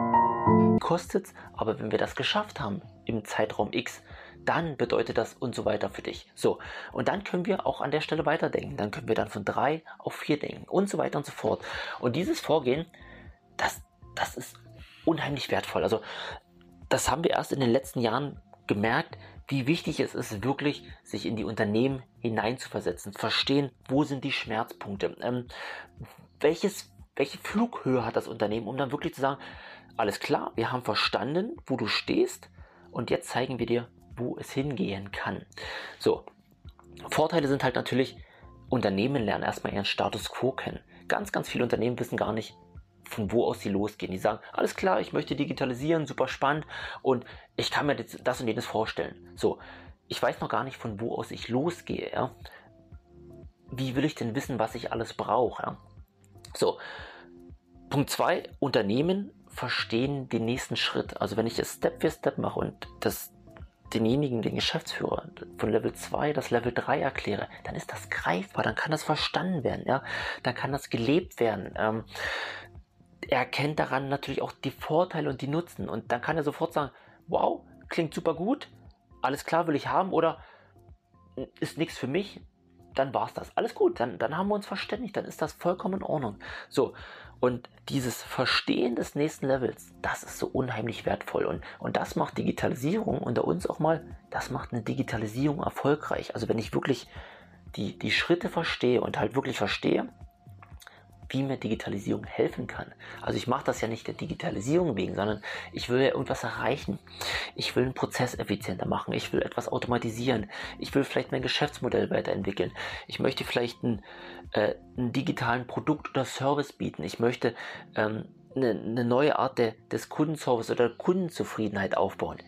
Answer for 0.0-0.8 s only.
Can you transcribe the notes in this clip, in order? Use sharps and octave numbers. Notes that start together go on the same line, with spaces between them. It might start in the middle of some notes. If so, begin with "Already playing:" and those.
Already playing: A#2 A#3 B5 C6
A#5
A2 F3 A3 B5